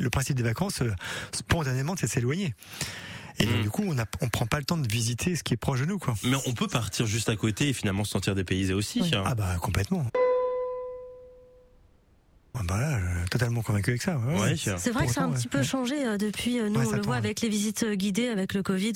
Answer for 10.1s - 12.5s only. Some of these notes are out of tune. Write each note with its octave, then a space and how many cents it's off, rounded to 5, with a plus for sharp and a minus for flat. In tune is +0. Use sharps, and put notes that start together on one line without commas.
B4 +30